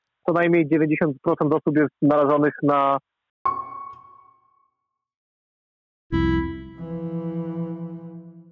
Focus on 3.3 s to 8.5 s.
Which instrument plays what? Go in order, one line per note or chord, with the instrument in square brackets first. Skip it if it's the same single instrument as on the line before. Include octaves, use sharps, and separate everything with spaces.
[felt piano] C#6
[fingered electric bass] C2 F2 [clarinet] E4
[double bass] E3 F3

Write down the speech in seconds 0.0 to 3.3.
co najmniej 90% osób jest narażonych na